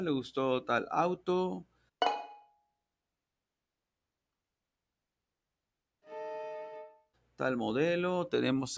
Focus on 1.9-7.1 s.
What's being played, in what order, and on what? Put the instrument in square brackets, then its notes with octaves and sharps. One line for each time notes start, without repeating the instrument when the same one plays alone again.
[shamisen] F#5 G#5
[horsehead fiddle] A4 D#5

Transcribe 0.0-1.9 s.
le gustó tal auto,